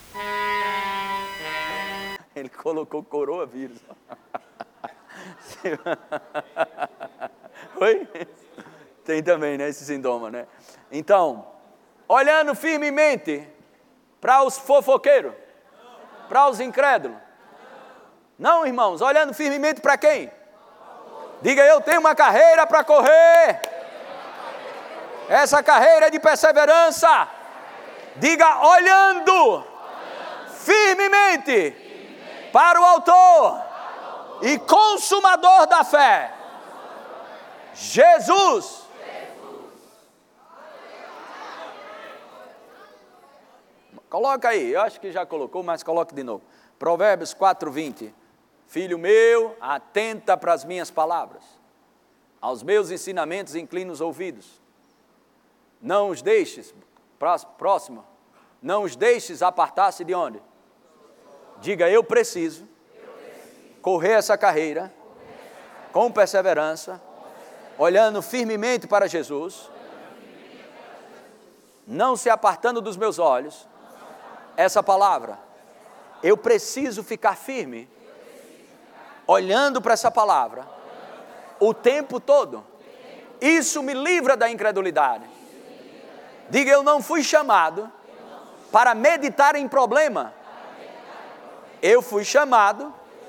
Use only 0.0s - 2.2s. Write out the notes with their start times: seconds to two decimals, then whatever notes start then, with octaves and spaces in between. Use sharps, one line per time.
0.15 G#3 B5
0.62 G3
1.08 B5
1.40 D#3
1.71 G3